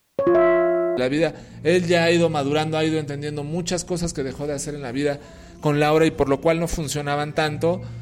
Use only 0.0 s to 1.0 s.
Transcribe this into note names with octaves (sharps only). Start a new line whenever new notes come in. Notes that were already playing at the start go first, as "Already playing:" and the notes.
C#5
F4
E5